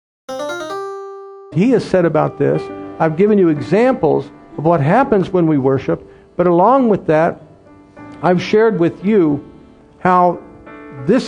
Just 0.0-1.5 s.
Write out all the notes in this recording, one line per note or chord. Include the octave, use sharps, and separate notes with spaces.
C4
D4
F4
D#4
G4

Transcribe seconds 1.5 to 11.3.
he has said about this. I've given you examples of what happens when we worship. But along with that, I've shared with you how this